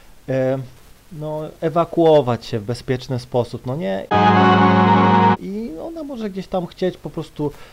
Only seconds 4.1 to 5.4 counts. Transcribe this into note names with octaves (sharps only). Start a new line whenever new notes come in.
G#2 F#3 D#4 G#4
C#4 F#4
C#4
A#3
C#4
A#3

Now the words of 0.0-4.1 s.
e, no, ewakuować się w bezpieczny sposób, no nie?